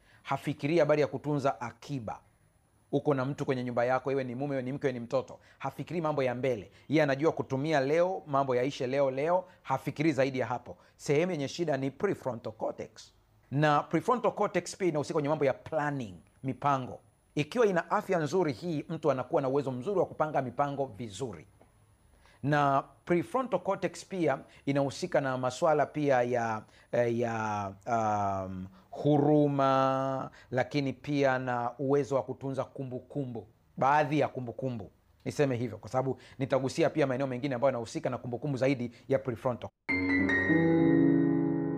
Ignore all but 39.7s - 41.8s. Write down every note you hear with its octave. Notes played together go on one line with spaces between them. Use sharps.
F#2 C7
B6
G3
A#6
E3
C#3